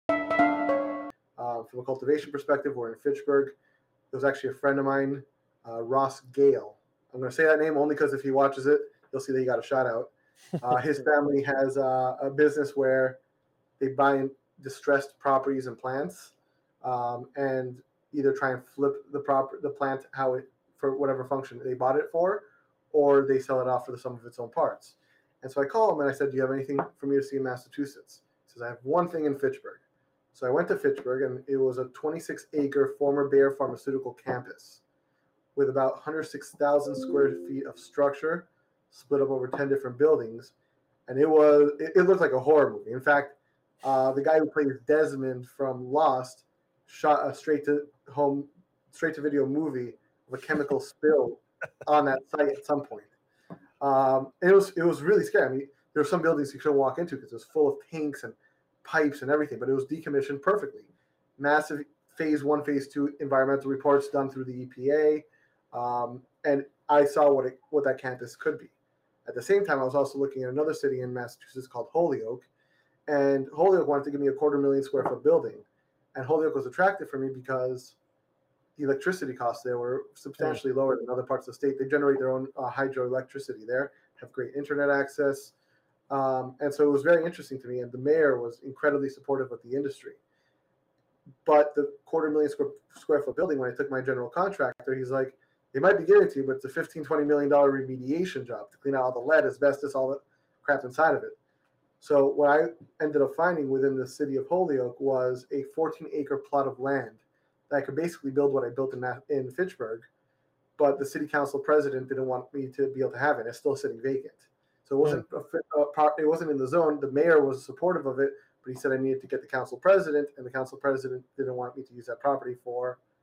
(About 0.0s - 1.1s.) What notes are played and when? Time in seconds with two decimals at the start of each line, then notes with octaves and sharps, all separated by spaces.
0.09 D4 E5
0.31 E5
0.39 D4 F5
0.69 C#5